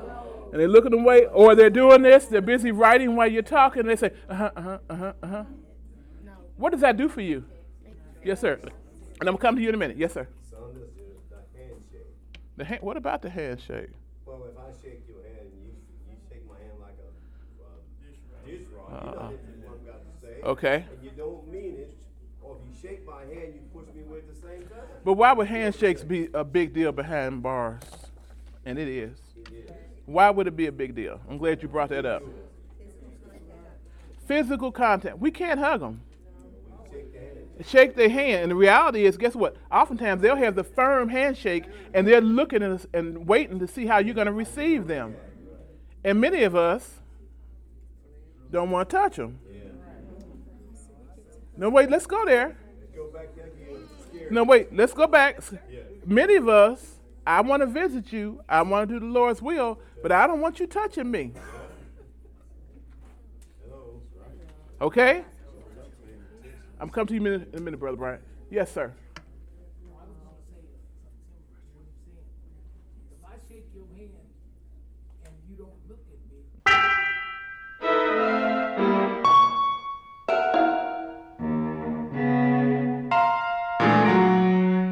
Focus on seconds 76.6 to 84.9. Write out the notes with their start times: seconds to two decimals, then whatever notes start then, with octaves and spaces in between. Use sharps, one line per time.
76.66 E6 G6 B6 D7 F7
77.82 D#4 E4 A4 B4 D#5 E5
78.14 A3 C4 E5 F5
78.76 G3 A#3 B3 E4
79.25 C#6
80.28 A#4 E5 F#5
80.54 E4 F5
81.39 D#2
82.12 C#3 B3
83.11 F5 A#5 C6 E7
83.80 A#2 E3 G#3 A3 D4 G#4
84.05 F#3 F#5 A#5 A#6 D7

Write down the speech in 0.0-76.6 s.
And they look at them way, or they're doing this, they're busy writing while you're talking, they say, uh huh, uh huh, uh huh, uh huh. What does that do for you? Yes, sir. And I'm gonna come to you in a minute. Yes, sir. Son, this is the handshake. Hand, what about the handshake? Well, if I shake your hand, you you shake my hand like a uh, dish rod. You Uh-uh. know what I'm got to say. Okay. And you don't mean it, or if you shake my hand, you push me away at the same time. But why would handshakes be a big deal behind bars? And it is. Why would it be a big deal? I'm glad you brought that up. Physical contact. We can't hug them. Shake their hand. And the reality is, guess what? Oftentimes they'll have the firm handshake and they're looking at us and waiting to see how you're going to receive them. And many of us don't want to touch them. No, wait, let's go there. Go back there again. Scary. No, wait, let's go back. Many of us, I want to visit you. I want to do the Lord's will, but I don't want you touching me. Okay? I'm coming to you in a minute, in a minute, Brother Brian. Yes, sir. No, I was gonna say something similar to what you're saying. If I shake your hand and you don't look at me, Mhm.